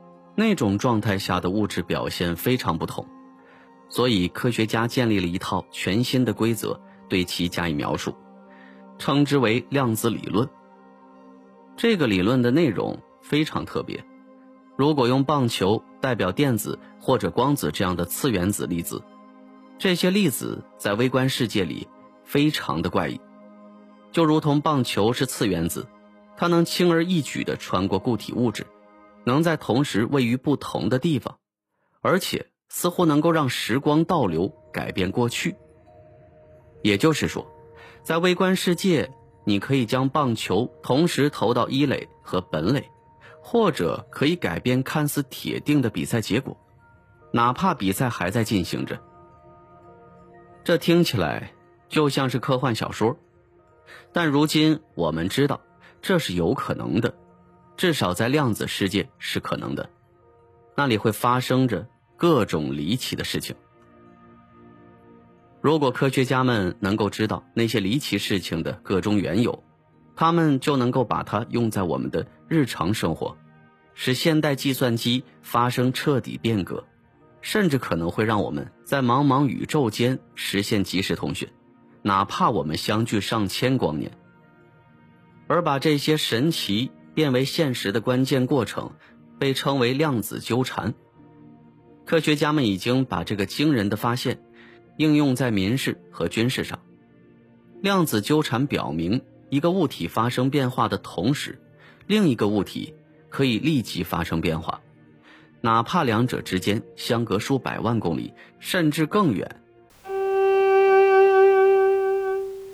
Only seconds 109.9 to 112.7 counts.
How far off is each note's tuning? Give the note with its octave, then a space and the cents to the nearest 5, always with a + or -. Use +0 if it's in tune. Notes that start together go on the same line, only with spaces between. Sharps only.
G4 -20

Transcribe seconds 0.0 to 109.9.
那种状态下的物质表现非常不同，所以科学家建立了一套全新的规则，对其加以描述。称之为量子理论。这个理论的内容非常特别。如果用棒球代表电子或者光子这样的次原子粒子，这些粒子在微观世界里非常的怪异。就如同棒球是次原子，它能轻而易举地穿过固体物质，能在同时位于不同的地方，而且似乎能够让时光倒流，改变过去。也就是说。在微观世界，你可以将棒球同时投到一垒和本垒，或者可以改变看似铁定的比赛结果，哪怕比赛还在进行着。这听起来就像是科幻小说，但如今我们知道这是有可能的，至少在量子世界是可能的，那里会发生着各种离奇的事情。如果科学家们能够知道那些离奇事情的各种缘由，他们就能够把它用在我们的日常生活，使现代计算机发生彻底变革，甚至可能会让我们在茫茫宇宙间实现即时通讯，哪怕我们相距上千光年。而把这些神奇变为现实的关键过程，被称为量子纠缠。科学家们已经把这个惊人的发现。应用在民事和军事上，量子纠缠表明，一个物体发生变化的同时，另一个物体可以立即发生变化，哪怕两者之间相隔数百万公里，甚至更远。